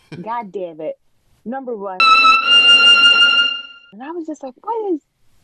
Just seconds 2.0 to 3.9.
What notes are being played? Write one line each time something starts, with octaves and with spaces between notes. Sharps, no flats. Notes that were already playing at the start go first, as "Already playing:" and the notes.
Already playing: E6
F6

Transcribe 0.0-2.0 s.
God damn it. Number one.